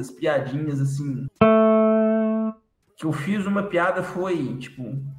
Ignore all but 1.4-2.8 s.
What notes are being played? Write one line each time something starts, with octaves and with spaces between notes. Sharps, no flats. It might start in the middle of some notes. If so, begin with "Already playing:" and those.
A3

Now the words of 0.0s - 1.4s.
as piadinhas assim.